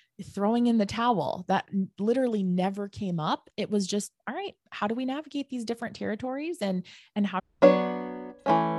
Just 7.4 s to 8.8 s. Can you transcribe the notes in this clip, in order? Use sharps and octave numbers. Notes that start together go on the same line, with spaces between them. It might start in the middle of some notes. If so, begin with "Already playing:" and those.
F#3 B3 D4 C#5
E3 A3 C#4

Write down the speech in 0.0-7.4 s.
throwing in the towel. That literally never came up. It was just all right how do we navigate these different territories and and how